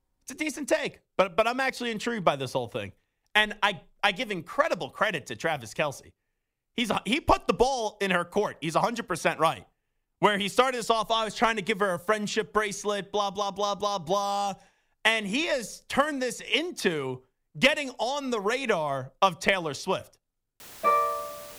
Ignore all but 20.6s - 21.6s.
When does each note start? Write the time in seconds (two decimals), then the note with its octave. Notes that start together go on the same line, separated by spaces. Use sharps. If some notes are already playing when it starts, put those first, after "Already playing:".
20.83 A#4 D5 E5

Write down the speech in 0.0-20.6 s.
It's a decent take, but but I'm actually intrigued by this whole thing, and I I give incredible credit to Travis Kelce. He's he put the ball in her court. He's 100 percent right. Where he started this off, I was trying to give her a friendship bracelet, blah blah blah blah blah, and he has turned this into getting on the radar of Taylor Swift.